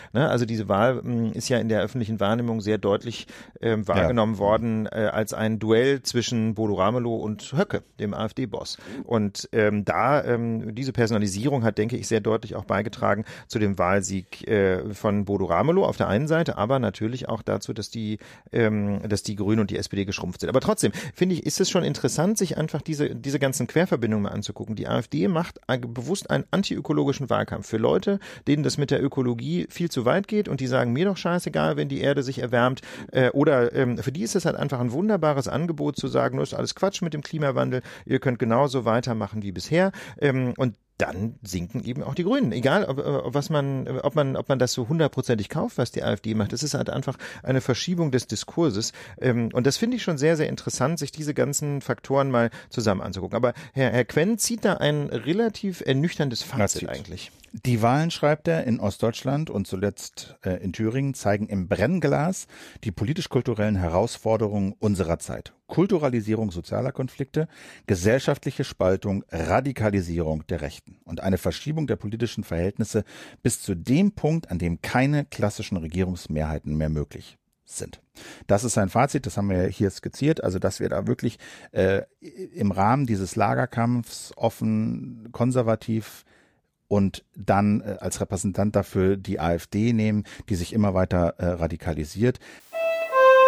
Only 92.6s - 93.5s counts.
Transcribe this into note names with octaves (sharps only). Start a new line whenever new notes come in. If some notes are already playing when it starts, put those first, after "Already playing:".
E5
C5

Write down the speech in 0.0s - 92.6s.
Ne? Also diese Wahl ähm, ist ja in der öffentlichen Wahrnehmung sehr deutlich ähm, wahrgenommen ja. worden äh, als ein Duell zwischen Bodo Ramelow und Höcke, dem AfD-Boss. Und ähm, da ähm, diese Personalisierung hat, denke ich, sehr deutlich auch beigetragen zu dem dem Wahlsieg äh, von Bodo Ramelow auf der einen Seite, aber natürlich auch dazu, dass die, ähm, dass die Grünen und die SPD geschrumpft sind. Aber trotzdem finde ich, ist es schon interessant, sich einfach diese diese ganzen Querverbindungen mal anzugucken. Die AfD macht bewusst einen antiökologischen Wahlkampf für Leute, denen das mit der Ökologie viel zu weit geht und die sagen mir doch scheißegal, wenn die Erde sich erwärmt. Äh, oder ähm, für die ist es halt einfach ein wunderbares Angebot zu sagen, nur ist alles Quatsch mit dem Klimawandel. Ihr könnt genauso weitermachen wie bisher. Ähm, und dann sinken eben auch die Grünen. Egal, ob, ob, was man, ob man, ob man das so hundertprozentig kauft, was die AfD macht. Das ist halt einfach eine Verschiebung des Diskurses. Ähm, und das finde ich schon sehr, sehr interessant, sich diese ganzen Faktoren mal zusammen anzugucken. Aber Herr, Herr Quen zieht da ein relativ ernüchterndes Fazit eigentlich. Die Wahlen, schreibt er, in Ostdeutschland und zuletzt äh, in Thüringen zeigen im Brennglas die politisch-kulturellen Herausforderungen unserer Zeit. Kulturalisierung sozialer Konflikte, gesellschaftliche Spaltung, Radikalisierung der Rechten und eine Verschiebung der politischen Verhältnisse bis zu dem Punkt, an dem keine klassischen Regierungsmehrheiten mehr möglich sind. Das ist sein Fazit, das haben wir hier skizziert, also dass wir da wirklich äh, im Rahmen dieses Lagerkampfs offen, konservativ, und dann äh, als Repräsentant dafür die AfD nehmen, die sich immer weiter äh, radikalisiert.